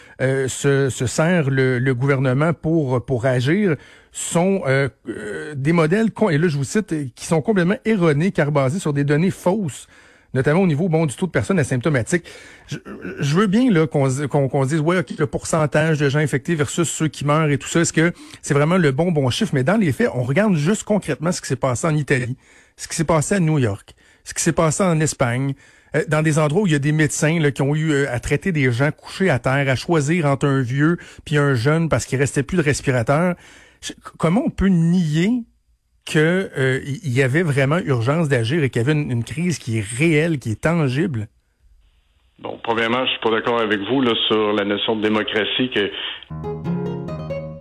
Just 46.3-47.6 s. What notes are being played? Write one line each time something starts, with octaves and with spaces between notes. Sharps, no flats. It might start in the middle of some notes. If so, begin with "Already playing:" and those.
Already playing: D#2
G#4
C#3 F3 G#4
A#4
D#2 D#5
D#5
C#5